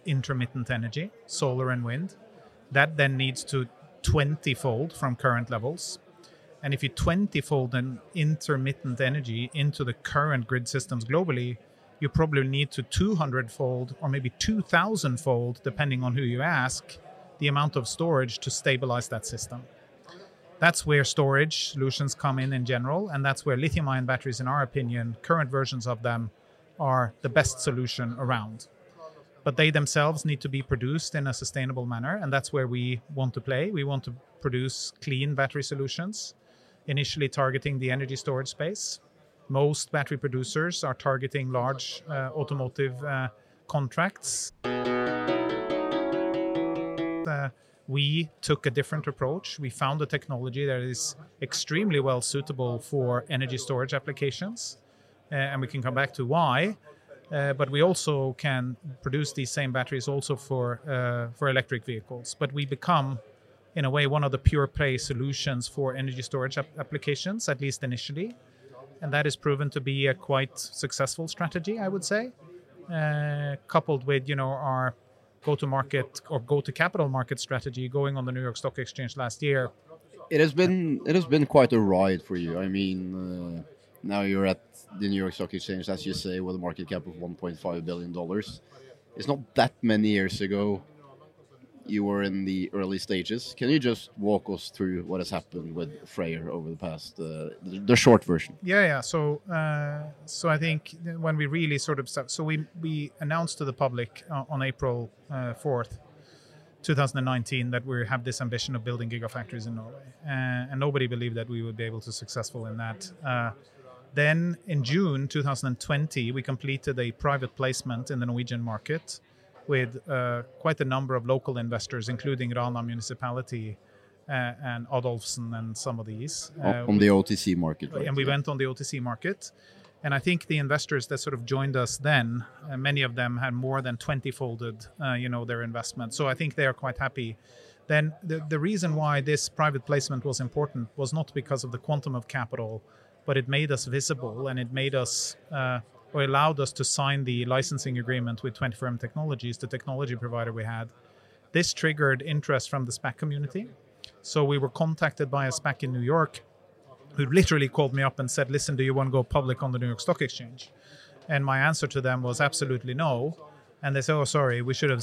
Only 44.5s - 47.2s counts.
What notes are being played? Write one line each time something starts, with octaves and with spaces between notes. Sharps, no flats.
B2 G#4
B2 F#4
D#4 F#4
F#3 E4
A3 E4
F#3 D#4
C#4 E4
F#3
F#3
E3
E3
E3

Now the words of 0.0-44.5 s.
intermittent energy, solar and wind. That then needs to 20 fold from current levels. And if you 20 fold an intermittent energy into the current grid systems globally, you probably need to 200 fold or maybe 2000 fold, depending on who you ask, the amount of storage to stabilize that system that's where storage solutions come in in general, and that's where lithium ion batteries, in our opinion, current versions of them are the best solution around. But they themselves need to be produced in a sustainable manner, and that's where we want to play. We want to produce clean battery solutions, initially targeting the energy storage space. Most battery producers are targeting large uh, automotive uh, contracts.